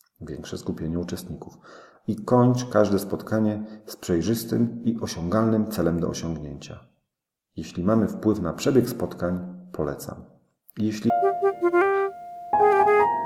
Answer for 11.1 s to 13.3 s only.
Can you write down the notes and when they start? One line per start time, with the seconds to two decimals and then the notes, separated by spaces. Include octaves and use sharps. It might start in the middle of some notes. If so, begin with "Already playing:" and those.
Already playing: D5 F5
11.22 G4
11.42 G4
11.62 F4
11.72 F4
11.81 G4
12.53 G#5
12.59 G#4 G5
12.72 G4
12.79 G#5
12.85 G#4
12.99 A#5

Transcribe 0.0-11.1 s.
Większe skupienie uczestników. I kończ każde spotkanie z przejrzystym i osiągalnym celem do osiągnięcia. Jeśli mamy wpływ na przebieg spotkań, polecam. Jeśli